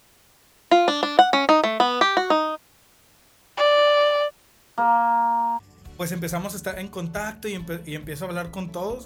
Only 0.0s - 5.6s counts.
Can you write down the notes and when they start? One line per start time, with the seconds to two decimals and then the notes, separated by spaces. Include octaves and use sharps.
0.71 F4
0.88 D4
1.03 D4
1.19 F#5
1.33 C#4
1.49 D#4
1.64 A3
1.80 B3
2.01 G4
2.17 F#4
2.30 D#4
3.57 D5
4.78 A#3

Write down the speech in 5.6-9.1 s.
pues empezamos a estar en contacto y, empiezo a hablar con todos.